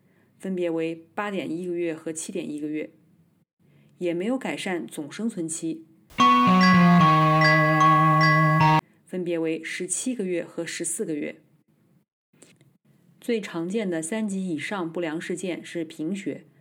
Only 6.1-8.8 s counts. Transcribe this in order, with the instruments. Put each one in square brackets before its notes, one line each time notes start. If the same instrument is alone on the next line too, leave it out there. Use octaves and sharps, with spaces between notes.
[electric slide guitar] B3 [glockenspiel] C#6
[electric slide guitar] F#3
[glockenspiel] G#6 B6
[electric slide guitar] F3
[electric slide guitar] D#3 [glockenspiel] C#6
[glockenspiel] G#6 B6
C#6
G#6 B6
[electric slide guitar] D#3 [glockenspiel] A#5